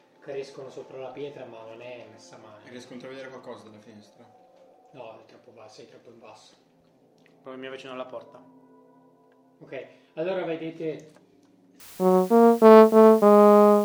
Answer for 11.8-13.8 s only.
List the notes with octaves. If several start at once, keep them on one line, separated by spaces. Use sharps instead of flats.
F#3
A#3
A3
A3
G#3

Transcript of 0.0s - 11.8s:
crescono sopra la pietra, ma non è messa male. Riesco a intravedere qualcosa dalla finestra? No, è troppo basso, sei troppo in basso. Poi mi avvicino alla porta. Ok, allora vedete